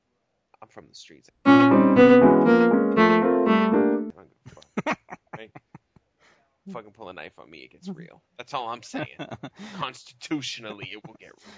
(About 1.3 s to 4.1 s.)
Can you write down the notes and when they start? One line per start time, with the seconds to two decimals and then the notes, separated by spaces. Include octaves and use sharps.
1.46 A#2 C#4
1.71 G3 C4 D#4
1.96 C3 B3
2.21 E3 G#3 C#4 F#4
2.46 F3 A#3
2.71 G#3 C#4
2.97 F3 A3
3.22 A3 C4 F4 A#4
3.46 G3 A3
3.72 A#3 D4 G4